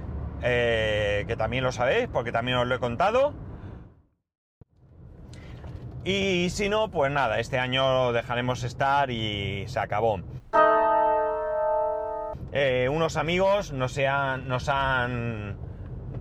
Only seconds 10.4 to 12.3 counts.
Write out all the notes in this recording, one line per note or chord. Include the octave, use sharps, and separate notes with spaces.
A3 D#4 A4 D#5